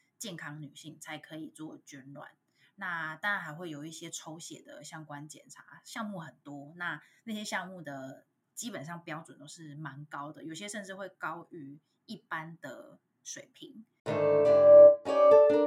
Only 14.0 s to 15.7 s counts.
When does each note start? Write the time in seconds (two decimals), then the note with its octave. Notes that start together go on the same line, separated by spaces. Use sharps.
14.06 G#2 D3 D#3 A3 E4 A4
14.45 G#2 D3 E4 G4 D5
15.05 C#4 D#4 G4 C#5 D5
15.31 A4
15.50 D4 A#4